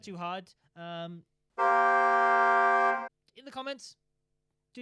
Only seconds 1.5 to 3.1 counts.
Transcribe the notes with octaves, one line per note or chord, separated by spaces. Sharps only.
A#3 G4 A#4 C5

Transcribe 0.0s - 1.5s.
too hard. Um,